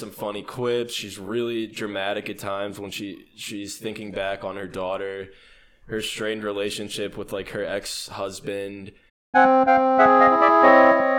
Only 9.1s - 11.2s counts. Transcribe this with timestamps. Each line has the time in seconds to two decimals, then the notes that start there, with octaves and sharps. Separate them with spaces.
9.35 C4 F#5 G#5
9.67 C4 F5 G5
9.99 G#4 E5 F#5
10.20 D#5 F5
10.31 E4
10.41 D5 E5
10.63 C4 C#5 D#5
10.95 C4